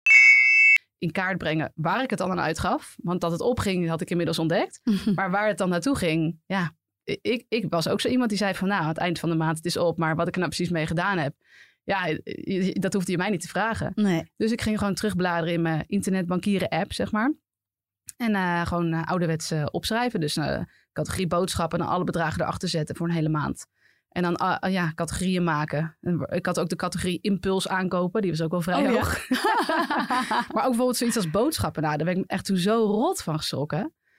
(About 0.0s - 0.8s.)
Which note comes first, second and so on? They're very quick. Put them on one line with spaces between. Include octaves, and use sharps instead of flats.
E7 C#7 C7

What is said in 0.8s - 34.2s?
in kaart brengen waar ik het dan aan uitgaf. Want dat het opging had ik inmiddels ontdekt. Maar waar het dan naartoe ging, ja, ik, ik was ook zo iemand die zei van nou, aan het eind van de maand het is op. Maar wat ik er nou precies mee gedaan heb, ja, dat hoefde je mij niet te vragen. Nee. Dus ik ging gewoon terugbladeren in mijn internetbankieren app, zeg maar. En eh, gewoon uh, ouderwets uh, opschrijven. Dus uh, categorie boodschappen en alle bedragen erachter zetten voor een hele maand. En dan uh, ja, categorieën maken. En ik had ook de categorie impuls aankopen. Die was ook wel vrij Oh, hoog. Ja. maar ook bijvoorbeeld zoiets als boodschappen. Nou, daar ben ik echt toen zo rot van geschrokken.